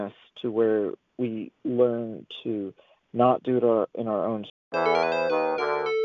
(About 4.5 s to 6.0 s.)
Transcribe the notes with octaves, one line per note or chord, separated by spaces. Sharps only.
E2 E3 C5
A4
A#4
B4
C5
D#2 D#3 B4
D2 D3 A#4
A4